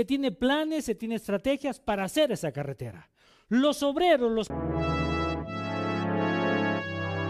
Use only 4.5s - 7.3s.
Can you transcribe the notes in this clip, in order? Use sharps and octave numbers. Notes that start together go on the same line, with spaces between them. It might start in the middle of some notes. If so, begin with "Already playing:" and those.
Already playing: D#2 C#3 E3
E5
G#2 F3 A3 C#4 E5
C#5
G2 E3 G3